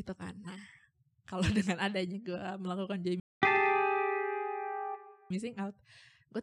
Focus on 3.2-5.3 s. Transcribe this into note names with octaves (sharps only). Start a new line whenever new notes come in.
G4 G#4 A5